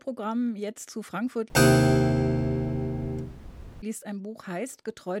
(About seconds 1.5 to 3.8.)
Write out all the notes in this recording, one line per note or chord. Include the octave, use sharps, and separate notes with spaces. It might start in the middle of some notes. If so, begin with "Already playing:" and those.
D#2 C3 E4 F#5 G5 D#6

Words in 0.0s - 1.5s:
Programm jetzt zu Frankfurt